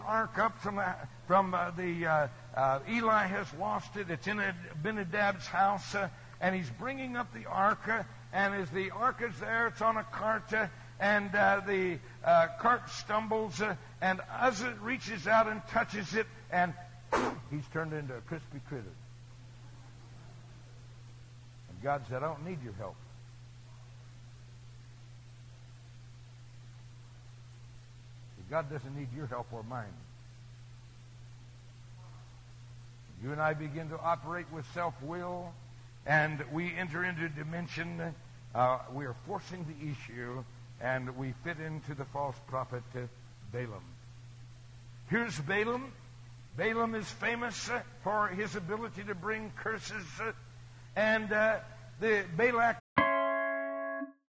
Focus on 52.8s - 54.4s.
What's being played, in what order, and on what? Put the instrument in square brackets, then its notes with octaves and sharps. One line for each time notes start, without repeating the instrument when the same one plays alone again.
[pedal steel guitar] C#4 C#5 E5 C6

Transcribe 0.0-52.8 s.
ark up from, uh, from uh, the, uh, uh Eli has lost it. It's in Abinadab's house, and he's bringing up the ark, and as the ark is there, it's on a cart, and uh, the uh, cart stumbles, uh, and Uzzah reaches out and touches it, and he's turned into a crispy critter. And God said, I don't need your help. God doesn't need your help or mine. You and I begin to operate with self will, and we enter into dimension, uh, we are forcing the issue, and we fit into the false prophet uh, Balaam. Here's Balaam. Balaam is famous uh, for his ability to bring curses, uh, and uh, the Balak,